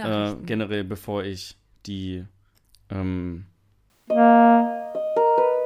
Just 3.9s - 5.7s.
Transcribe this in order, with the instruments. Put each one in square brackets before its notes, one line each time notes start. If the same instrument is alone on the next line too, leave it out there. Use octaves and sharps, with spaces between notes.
[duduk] A#3 [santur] D#5
[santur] D#5
A#4
B4